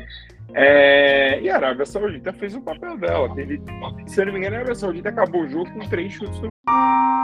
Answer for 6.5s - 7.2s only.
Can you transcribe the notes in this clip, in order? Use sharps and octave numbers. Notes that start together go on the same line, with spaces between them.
C4 A#5 D6